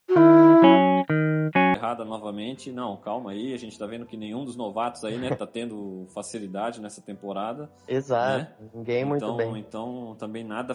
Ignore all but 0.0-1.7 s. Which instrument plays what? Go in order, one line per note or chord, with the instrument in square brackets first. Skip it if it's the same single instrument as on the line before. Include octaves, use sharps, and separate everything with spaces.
[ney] F#4
[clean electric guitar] D#3 [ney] E4
[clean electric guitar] F#3 C#4
D#3
F#3 C#4